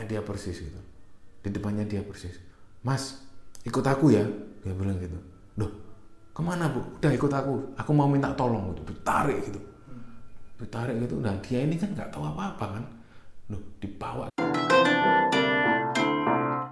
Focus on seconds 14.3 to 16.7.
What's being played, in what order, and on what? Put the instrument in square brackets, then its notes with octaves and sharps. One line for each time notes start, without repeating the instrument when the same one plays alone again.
[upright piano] F1 E2 D3 [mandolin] F5
[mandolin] E5
[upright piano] E2 C3 F3 [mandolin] C5
[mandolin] D4
[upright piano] F2 E3 G3 A#3
[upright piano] D2 C3 G3 A#3 [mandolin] D4
[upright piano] C2 A#2 A3
[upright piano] D2 D3 A3 E4 [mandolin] C4
[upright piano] C2 A#2 A3 D4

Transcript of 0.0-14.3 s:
dia persis gitu. Di depannya dia persis. Mas ikut aku ya dia bilang gitu. Duh, ke mana bu? Udah ikut aku. Aku mau minta tolong gitu. Ditarik gitu. Ditarik gitu. Nah dia ini kan nggak tahu apa-apa kan Duh, dibawa